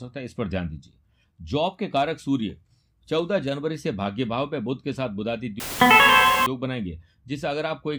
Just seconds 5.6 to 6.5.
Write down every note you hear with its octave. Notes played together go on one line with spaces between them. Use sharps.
B3
A4
C#5
C5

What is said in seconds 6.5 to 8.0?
योग बनाएँगे, जिससे अगर आप कोई